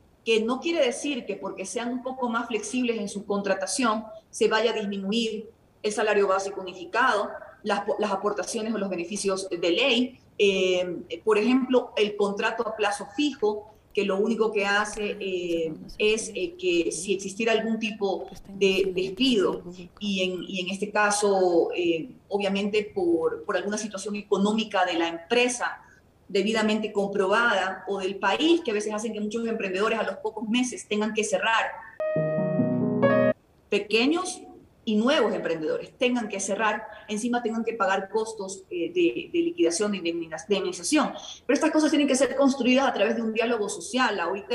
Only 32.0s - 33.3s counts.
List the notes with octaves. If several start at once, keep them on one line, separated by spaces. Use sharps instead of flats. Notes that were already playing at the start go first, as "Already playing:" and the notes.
Already playing: D#5
D#3
F#3
B2
G#3
B2 C#5
D#5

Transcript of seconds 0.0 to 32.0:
que no quiere decir que porque sean un poco más flexibles en su contratación se vaya a disminuir el salario básico unificado, las, las aportaciones o los beneficios de ley, por ejemplo, el contrato a plazo fijo, que lo único que hace eh, es eh, que si existiera algún tipo de despido y en, y en este caso, eh, obviamente por, por, alguna situación económica de la empresa debidamente comprobada o del país, que a veces hacen que muchos emprendedores a los pocos meses tengan que cerrar,